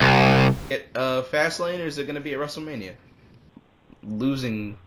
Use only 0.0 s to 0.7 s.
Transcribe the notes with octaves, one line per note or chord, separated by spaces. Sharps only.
C2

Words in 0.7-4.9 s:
at uh, Fastlane or is it going to be at WrestleMania? Losing